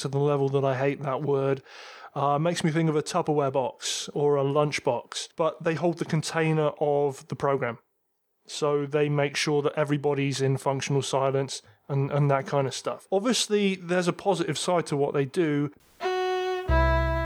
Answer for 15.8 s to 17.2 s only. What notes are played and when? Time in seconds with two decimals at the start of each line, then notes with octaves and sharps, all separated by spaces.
16.01 F#4
16.69 C2 E4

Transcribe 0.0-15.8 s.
to the level that I hate that word. Uh, makes me think of a Tupperware box or a lunch box, but they hold the container of the program. So they make sure that everybody's in functional silence and, and that kind of stuff. Obviously, there's a positive side to what they do,